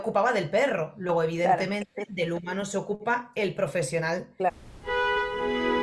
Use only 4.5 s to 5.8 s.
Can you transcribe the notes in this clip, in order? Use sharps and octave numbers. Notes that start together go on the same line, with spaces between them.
G#4 B4
F#3 B3 E4 G#4 B4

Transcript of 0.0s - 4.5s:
ocupaba del perro, luego evidentemente del humano se ocupa el profesional